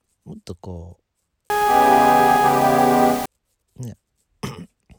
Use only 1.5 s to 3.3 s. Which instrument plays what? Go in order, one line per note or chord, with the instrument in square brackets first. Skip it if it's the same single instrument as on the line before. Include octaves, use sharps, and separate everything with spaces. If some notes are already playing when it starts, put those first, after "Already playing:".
Already playing: [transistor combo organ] G#4
[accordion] E2 C#3 G#3 B3 G4
E2 C#3 G#3 B3 G4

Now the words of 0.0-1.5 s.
もっとこ